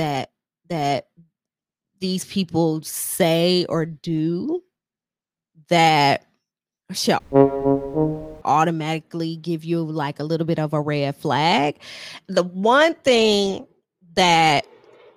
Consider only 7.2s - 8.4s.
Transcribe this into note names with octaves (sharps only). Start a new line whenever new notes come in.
C#3
C#3
D#3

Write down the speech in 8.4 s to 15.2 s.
automatically give you like a little bit of a red flag. The one thing that